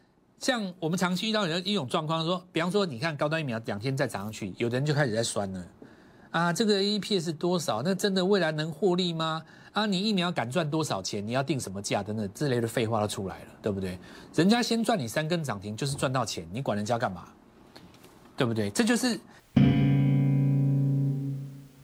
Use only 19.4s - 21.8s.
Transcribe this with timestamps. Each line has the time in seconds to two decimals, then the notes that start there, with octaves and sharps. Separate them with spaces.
19.56 C#3 G3 A#3 B3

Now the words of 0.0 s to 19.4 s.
像我们长期遇到的一种状况，说比方说你看高端疫苗两天再涨上去，有的人就开始在酸了。啊，这个 EPS 是多少？那真的未来能获利吗？啊，你疫苗敢赚多少钱？你要定什么价？等等之类的废话都出来了，对不对？人家先赚你三根涨停，就是赚到钱，你管人家干嘛？对不对？这就是